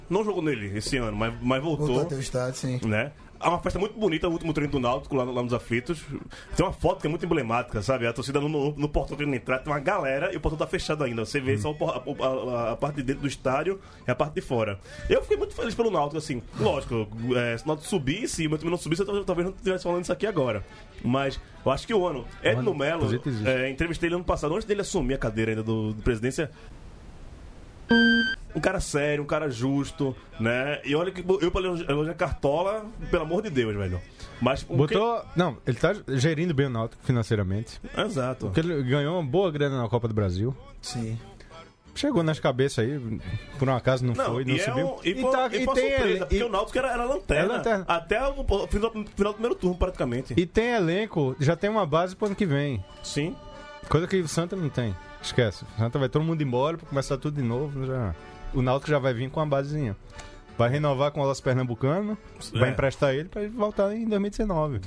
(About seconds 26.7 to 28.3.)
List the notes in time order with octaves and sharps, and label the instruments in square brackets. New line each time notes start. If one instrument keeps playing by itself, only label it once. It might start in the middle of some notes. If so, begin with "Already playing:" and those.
[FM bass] A#3 [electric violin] G6